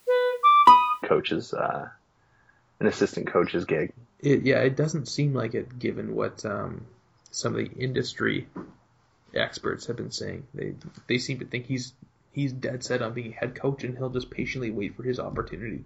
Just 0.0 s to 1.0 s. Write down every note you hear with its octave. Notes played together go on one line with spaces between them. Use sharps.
B4
D6
B5 D#6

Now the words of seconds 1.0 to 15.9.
coach's uh, an assistant coach's gig. It yeah, it doesn't seem like it given what um, some of the industry experts have been saying. They they seem to think he's he's dead set on being head coach and he'll just patiently wait for his opportunity